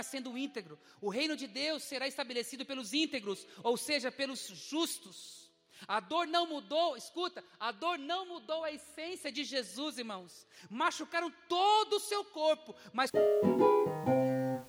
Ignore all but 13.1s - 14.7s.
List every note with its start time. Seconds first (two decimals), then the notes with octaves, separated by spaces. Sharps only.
13.14 G#4 D5 D#5 F5
13.42 E3 G3 A#3 C#4 F#4
13.59 D4 F4 G4 G#4 B4
13.86 D#3
14.06 C3 G5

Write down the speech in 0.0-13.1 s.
sendo íntegro. O reino de Deus será estabelecido pelos íntegros, ou seja, pelos justos. A dor não mudou, escuta, a dor não mudou a essência de Jesus, irmãos. Machucaram todo o seu corpo, mas